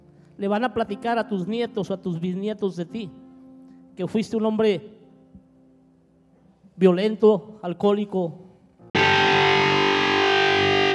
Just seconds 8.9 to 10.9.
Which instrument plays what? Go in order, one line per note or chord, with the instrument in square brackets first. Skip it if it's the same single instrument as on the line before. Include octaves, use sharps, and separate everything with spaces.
[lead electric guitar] G4 A4